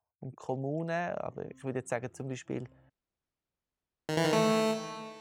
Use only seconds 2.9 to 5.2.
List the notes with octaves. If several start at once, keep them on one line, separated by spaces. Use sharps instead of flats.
D#3
E3
D#3
A3